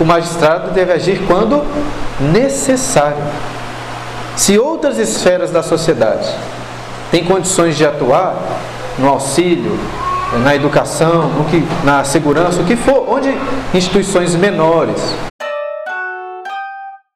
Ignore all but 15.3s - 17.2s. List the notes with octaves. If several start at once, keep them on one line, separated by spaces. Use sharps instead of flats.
D5 D#5 A5 E6
F#4 A4
G5 D#6